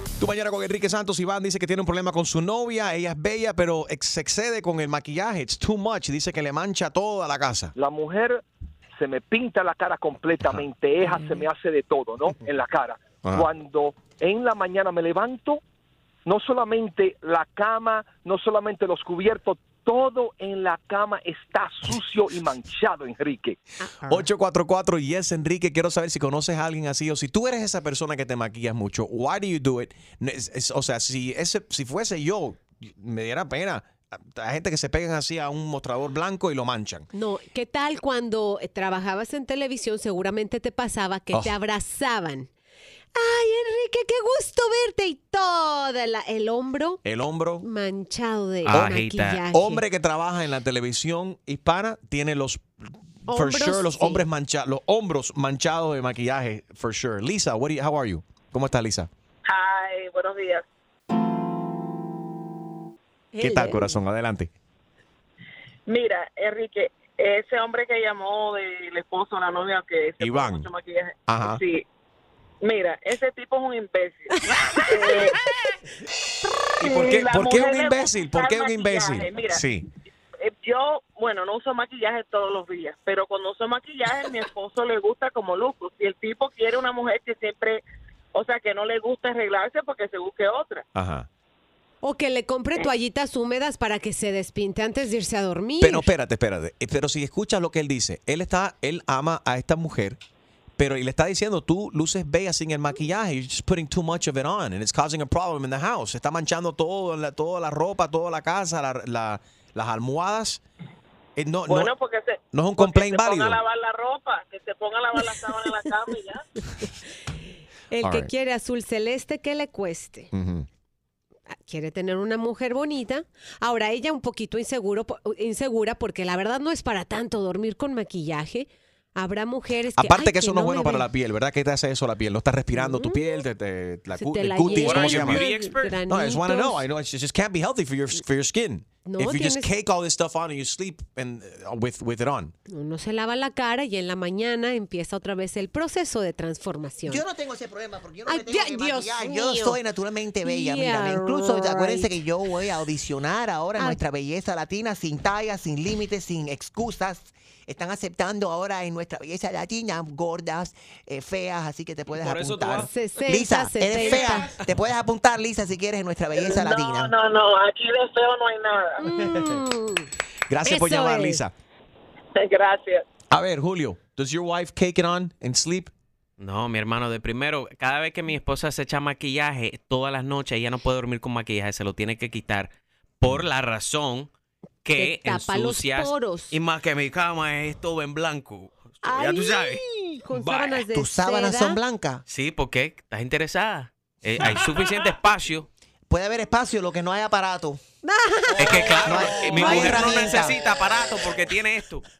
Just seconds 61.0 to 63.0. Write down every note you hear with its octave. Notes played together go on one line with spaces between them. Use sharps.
E3 F#3 A3 C4 E4 F4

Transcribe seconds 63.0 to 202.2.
¿Qué tal, corazón? Adelante. Mira, Enrique, ese hombre que llamó del esposo a la novia que se Iván. puso mucho maquillaje. Ajá. Sí. Mira, ese tipo es un imbécil. Eh, ¿Y por qué, por qué un imbécil? ¿Por qué un imbécil? Mira, Sí. eh, yo, bueno, no uso maquillaje todos los días, pero cuando uso maquillaje, mi esposo le gusta como luzco. Si el tipo quiere una mujer que siempre O sea, que no le gusta arreglarse porque se busque otra. Ajá. O que le compre toallitas húmedas para que se despinte antes de irse a dormir. Pero espérate, espérate. Eh, Pero si escuchas lo que él dice, él está, él ama a esta mujer, pero y le está diciendo, tú luces bella sin el maquillaje, you're just putting too much of it on, and it's causing a problem in the house. Está manchando todo, la, toda la ropa, toda la casa, la- la- las almohadas. Eh, no, no- Bueno, porque se, no es un complaint se ponga válido. a lavar la ropa, que se ponga a lavar la sábana en la cama y ya. El All que right. quiere azul celeste, que le cueste. Ujú. Quiere tener una mujer bonita. Ahora ella un poquito inseguro, po- insegura porque la verdad no es para tanto dormir con maquillaje. Habrá mujeres que... Aparte "Ay, que eso no es bueno para ve". la piel, ¿verdad? ¿Qué te hace eso a la piel? No estás respirando tu piel, te, te- la, Se cu- te el la cutis, ¿cómo se llama? beauty expert? No, I just want to know. I know it just can't be healthy for your for your skin. No, If you just cake all this stuff on and you sleep and uh, with with it on. Uno se lava la cara y en la mañana empieza otra vez el proceso de transformación. Yo no tengo ese problema porque yo no Ay, me tengo ya- que Dios maquillar. Yo soy naturalmente bella. mírame. Yeah, Incluso acuérdense right. que yo voy a audicionar ahora Ah. nuestra belleza latina sin talla, sin límites, sin excusas. Están aceptando ahora en nuestra belleza latina gordas, eh, feas, así que te puedes Por eso tú apuntar. vas- 60, Lisa, eres 70. fea. Te puedes apuntar, Lisa, si quieres en nuestra belleza No, latina. no, no, aquí de feo no hay nada. Mm. Gracias por llamar, es. Lisa. Gracias. A ver, Julio, does your wife cake it on and sleep? No, mi hermano, de primero, cada vez que mi esposa se echa maquillaje, todas las noches ella no puede dormir con maquillaje, se lo tiene que quitar por la razón que Te tapa los poros. Y más que mi cama es todo en blanco. ya tú sabes. Ay, Con sábanas de ¿Tus sábanas seda. son blancas? Sí, porque estás interesada. Eh, hay suficiente espacio. Puede haber espacio, lo que no hay aparato. Es que claro, No hay- eh, mi no mujer no necesita aparato porque tiene esto.